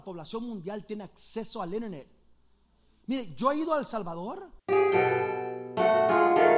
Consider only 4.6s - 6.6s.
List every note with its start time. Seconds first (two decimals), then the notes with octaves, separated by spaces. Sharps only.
4.68 G4 G#4
4.92 B2 A4 G5
5.77 A3 F#4 F#5
6.09 G#3 F4 G#4 F#5
6.36 D#3 A3 A4 F5